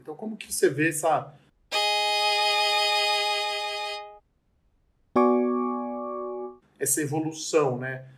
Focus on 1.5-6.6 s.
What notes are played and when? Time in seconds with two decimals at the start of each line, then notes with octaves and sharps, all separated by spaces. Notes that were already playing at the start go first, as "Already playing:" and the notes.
1.72 G#4 D#5
5.16 B3 F#4 D5 G#5 C#6 D6